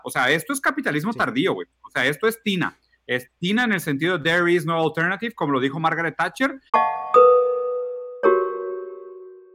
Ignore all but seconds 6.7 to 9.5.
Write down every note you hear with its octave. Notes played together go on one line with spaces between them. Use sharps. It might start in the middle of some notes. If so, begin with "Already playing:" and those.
D#5 F5 F#5 A5 C#6
A#4 B4 D#6
F#4 G4 A#4 C#5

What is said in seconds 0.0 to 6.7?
O sea, esto es capitalismo tardío, güey. O sea, esto es Tina. Es Tina en el sentido de there is no alternative, como lo dijo Margaret Thatcher